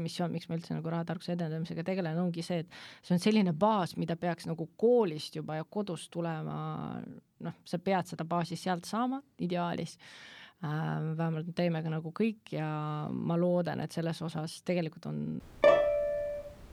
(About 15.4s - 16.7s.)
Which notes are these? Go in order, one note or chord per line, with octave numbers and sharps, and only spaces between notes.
D5 E5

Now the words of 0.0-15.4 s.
missioon, miks ma üldse nagu rahatarkuse edendamisega tegelen, ongi see, et see on selline baas, mida peaks nagu koolist juba ja kodust tulema, noh, sa pead seda baasi sealt saama ideaalis äh,. vähemalt teeme ka nagu kõik ja ma loodan, et selles osas tegelikult on